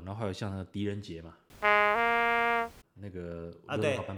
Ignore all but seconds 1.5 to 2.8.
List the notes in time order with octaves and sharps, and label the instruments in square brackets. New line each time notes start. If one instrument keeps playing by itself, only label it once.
[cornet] G#3
A#3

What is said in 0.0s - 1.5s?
然后还有像那个《狄仁杰》嘛。